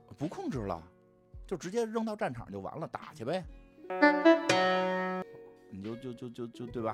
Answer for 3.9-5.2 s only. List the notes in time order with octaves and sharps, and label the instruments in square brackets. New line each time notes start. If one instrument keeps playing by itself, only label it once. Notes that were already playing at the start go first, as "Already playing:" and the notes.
Already playing: [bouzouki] F#3
[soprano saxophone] D4
E4
[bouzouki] F#3